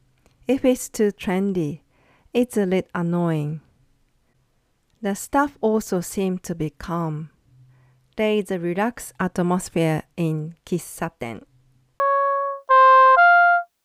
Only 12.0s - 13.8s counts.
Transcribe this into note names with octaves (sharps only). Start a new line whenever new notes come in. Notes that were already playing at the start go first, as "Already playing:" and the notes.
Already playing: C#5
C5
F5